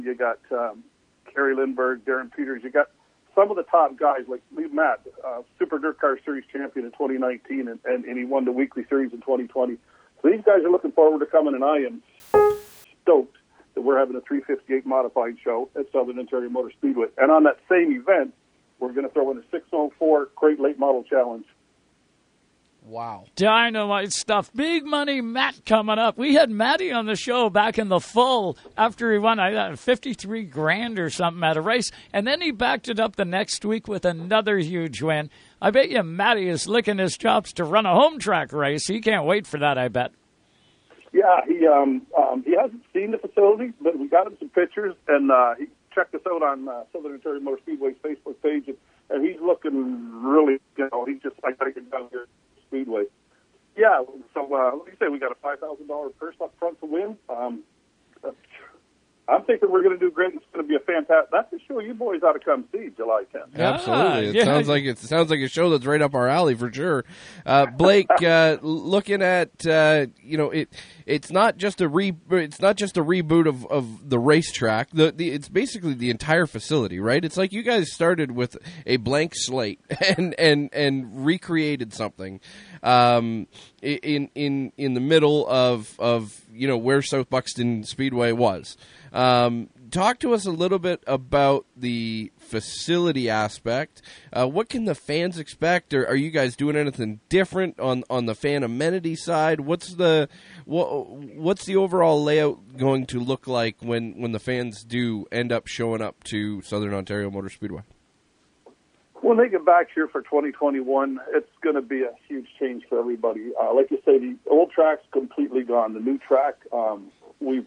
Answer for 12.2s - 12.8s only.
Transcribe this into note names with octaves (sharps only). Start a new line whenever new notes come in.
G#4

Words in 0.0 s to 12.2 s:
you got um, Kerry Lindbergh, Darren Peters, you got some of the top guys like Matt, uh, Super Dirt Car Series champion in 2019, and, and, and he won the weekly series in 2020. So these guys are looking forward to coming, and I am